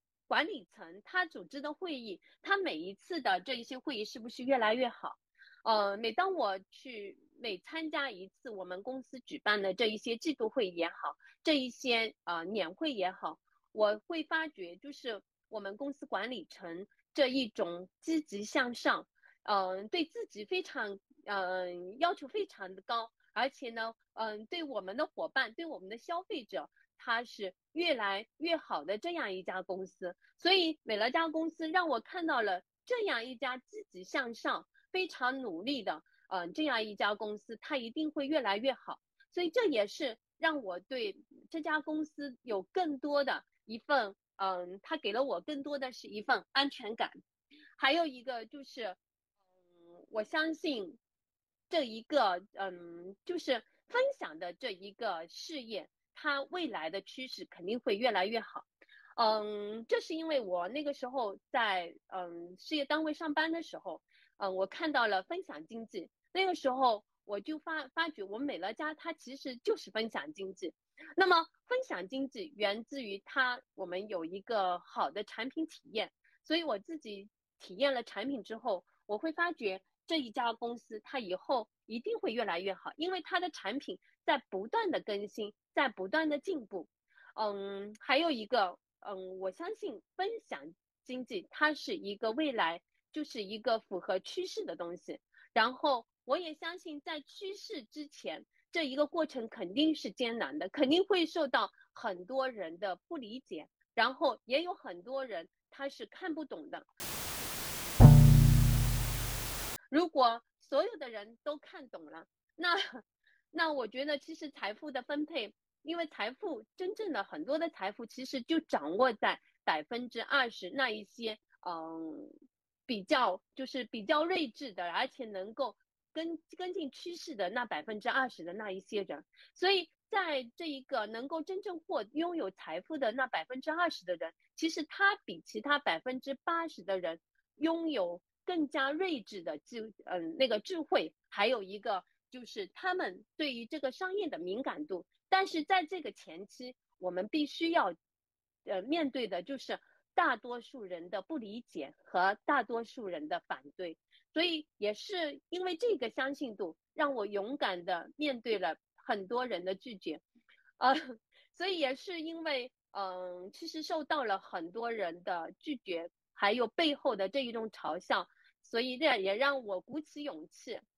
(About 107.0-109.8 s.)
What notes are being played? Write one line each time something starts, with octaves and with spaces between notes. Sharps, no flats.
F1 A#2 D3